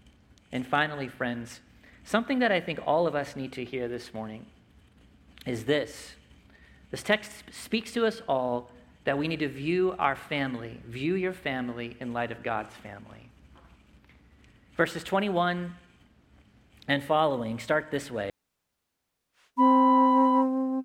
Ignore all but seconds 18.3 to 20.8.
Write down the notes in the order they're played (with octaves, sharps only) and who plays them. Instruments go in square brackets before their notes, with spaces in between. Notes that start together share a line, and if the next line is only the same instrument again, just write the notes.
[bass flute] C4 [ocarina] B5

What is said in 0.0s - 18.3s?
And finally, friends, something that I think all of us need to hear this morning is this. This text speaks to us all that we need to view our family, view your family in light of God's family. Verses 21 and following start this way.